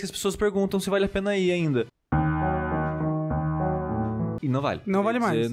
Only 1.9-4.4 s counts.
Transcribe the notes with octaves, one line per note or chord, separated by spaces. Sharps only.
D#2
F#3
D#3
D#3
D#2
F#3
A2
E3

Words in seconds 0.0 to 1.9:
as pessoas perguntam se vale a pena ir ainda.